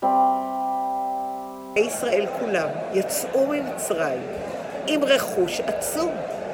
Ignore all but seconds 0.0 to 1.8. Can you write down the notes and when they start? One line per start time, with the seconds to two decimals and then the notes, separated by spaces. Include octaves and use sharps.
0.02 G3 C4 E5